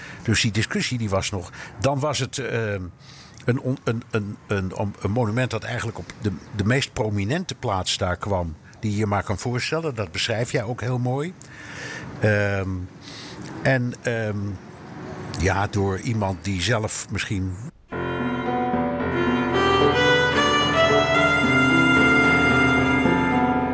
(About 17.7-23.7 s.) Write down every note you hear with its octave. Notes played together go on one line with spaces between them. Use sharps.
F1 F4
B2
B3
E2
F1
F4
B2
E1 G4
D3
B4
E1
D2 D5
E1
E5
D3
E1 F5
C3
E3
D2
E1
C3
G1
F3
B3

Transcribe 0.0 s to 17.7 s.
Dus die discussie die was nog. Dan was het. een, on- een, een, een, een monument dat eigenlijk op de, de meest prominente plaats daar kwam. Die je maar kan voorstellen. Dat beschrijf jij ook heel mooi. Ehm, en ehm, ja, door iemand die zelf misschien.